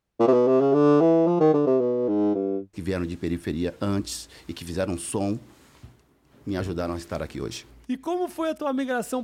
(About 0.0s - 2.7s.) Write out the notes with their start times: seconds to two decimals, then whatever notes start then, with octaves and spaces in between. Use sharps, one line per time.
0.20 A#2
0.28 C3
0.33 B2
0.47 C3
0.60 C#3
0.73 D3
1.01 E3
1.27 F3
1.40 D#3
1.54 D3
1.67 C3
1.80 B2
2.08 G#2
2.35 G2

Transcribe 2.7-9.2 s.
que vieram de periferia antes e que fizeram som, me ajudaram a estar aqui hoje. E como foi a tua migração